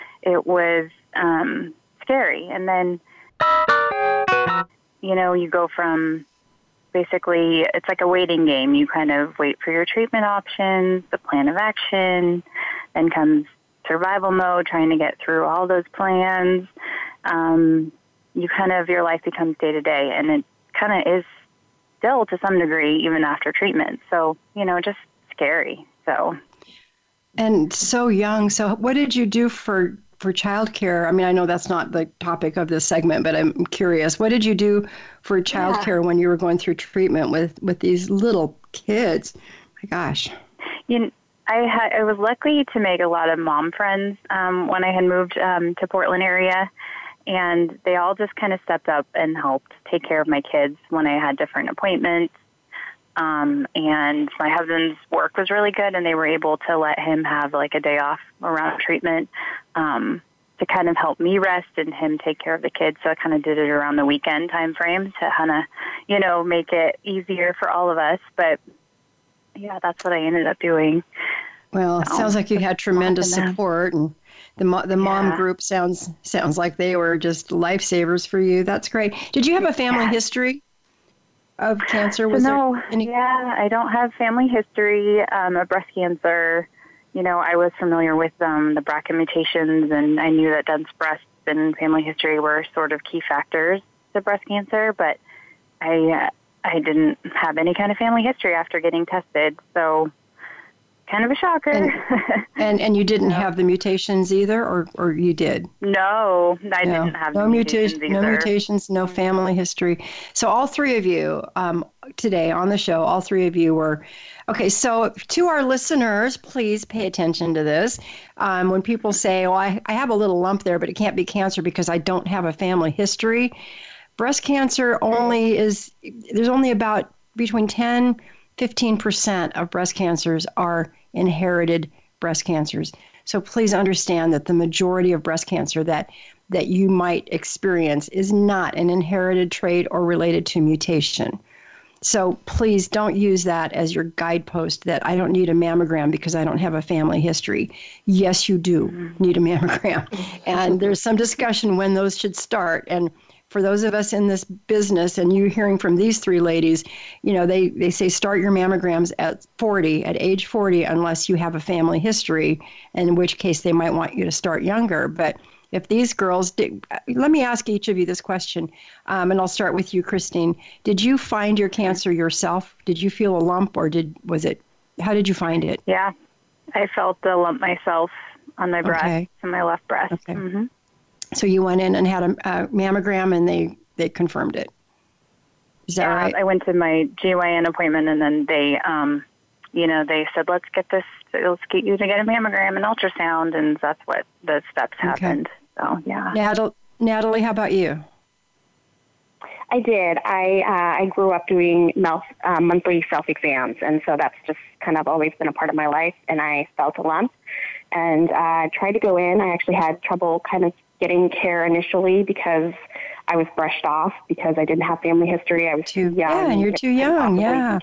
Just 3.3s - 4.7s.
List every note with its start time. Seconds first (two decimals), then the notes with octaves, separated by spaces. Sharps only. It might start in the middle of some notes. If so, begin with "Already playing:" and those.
3.41 D#5 B5 E6
3.68 A#4 D5 D6 F#6
3.91 G#4 C#5 G5
4.28 F#4 B4
4.46 F3 F#4 B4 A#5 E6